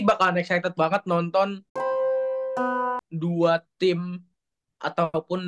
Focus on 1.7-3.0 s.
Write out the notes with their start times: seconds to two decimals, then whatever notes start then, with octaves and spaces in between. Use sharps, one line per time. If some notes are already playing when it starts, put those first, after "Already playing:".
1.75 C5 G5 B5
2.57 B3